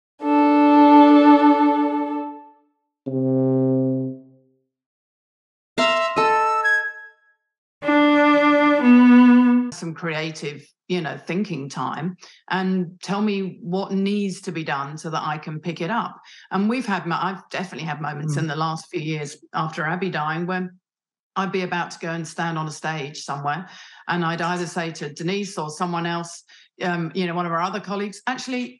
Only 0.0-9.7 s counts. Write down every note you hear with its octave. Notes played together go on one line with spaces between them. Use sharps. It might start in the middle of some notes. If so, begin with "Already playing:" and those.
D4 A4
C3
E5 F5 A#5 C6
A4 D#5 E6
G#6
D4
B3